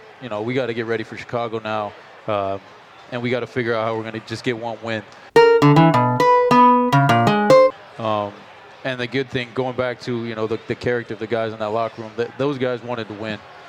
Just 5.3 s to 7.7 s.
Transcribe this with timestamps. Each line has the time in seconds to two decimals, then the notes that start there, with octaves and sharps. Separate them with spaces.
5.36 A#4
5.62 D3
5.76 E3
5.94 B2
6.20 B4
6.51 B3
6.92 C#3
7.09 A#2
7.27 G#3
7.50 C5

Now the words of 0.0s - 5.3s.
you know, we got to get ready for Chicago now. Uh, and we got to figure out how we're going to just get one win.